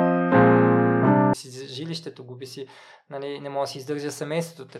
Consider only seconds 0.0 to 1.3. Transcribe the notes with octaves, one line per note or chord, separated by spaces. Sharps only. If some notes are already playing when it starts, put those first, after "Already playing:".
Already playing: F3 C4 D#5
A#2 F3 G#3 C4
C3 G3 D4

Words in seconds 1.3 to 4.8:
си жилището, губи си, нали, не може да си издържа семейството, те.